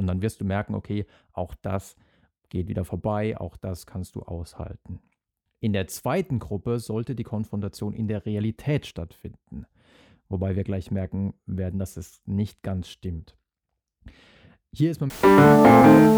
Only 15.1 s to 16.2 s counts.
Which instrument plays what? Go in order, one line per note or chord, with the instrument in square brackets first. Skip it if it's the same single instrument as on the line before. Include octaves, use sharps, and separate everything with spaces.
[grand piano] G3 [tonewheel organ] D4
[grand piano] D3
[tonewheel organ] A3
[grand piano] A#2 [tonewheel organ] C4
[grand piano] D#3 [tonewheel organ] A3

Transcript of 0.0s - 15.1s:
und dann wirst du merken, okay, auch das geht wieder vorbei, auch das kannst du aushalten. In der zweiten Gruppe sollte die Konfrontation in der Realität stattfinden, wobei wir gleich merken werden, dass es nicht ganz stimmt. Hier ist man